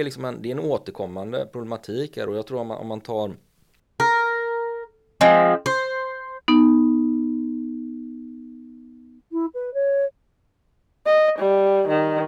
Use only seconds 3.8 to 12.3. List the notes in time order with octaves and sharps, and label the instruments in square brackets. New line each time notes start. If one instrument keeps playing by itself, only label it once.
[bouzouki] A#4
F3 G#3 C4
C5
[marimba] B3 D#4
[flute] E4
B4
C#5
[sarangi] D#5
G3
D#3